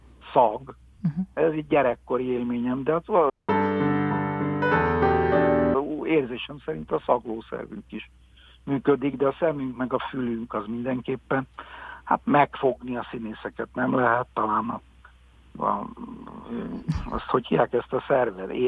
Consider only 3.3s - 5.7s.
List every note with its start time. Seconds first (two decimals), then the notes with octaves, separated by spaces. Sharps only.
3.49 G2 A4
3.80 D3
4.11 G2
4.41 D3
4.62 B4
4.71 E2 A4
5.02 B2 G4
5.32 E2 D4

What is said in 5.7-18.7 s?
érzésem szerint a szaglószervünk is működik, de a szemünk meg a fülünk az mindenképpen, hát megfogni a színészeket nem lehet, talán a a, azt hogy hívják ezt a szervet,